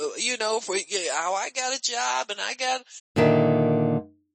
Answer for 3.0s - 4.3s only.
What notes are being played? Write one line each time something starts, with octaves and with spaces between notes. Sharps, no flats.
A#2 D3 D#3 E5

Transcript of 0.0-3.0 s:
uh, you know, for, oh, I got a job and I got,